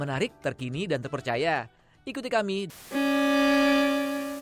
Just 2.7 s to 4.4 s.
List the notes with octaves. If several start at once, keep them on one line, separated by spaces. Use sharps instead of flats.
C#4 D5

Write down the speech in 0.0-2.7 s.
menarik, terkini, dan terpercaya? Ikuti kami